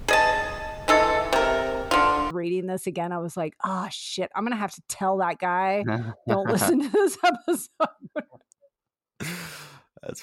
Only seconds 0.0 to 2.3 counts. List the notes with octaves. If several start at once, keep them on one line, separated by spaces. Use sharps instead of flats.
G#4 D#5 A5
E3 G#3 A4
C3 A#4
D3 F4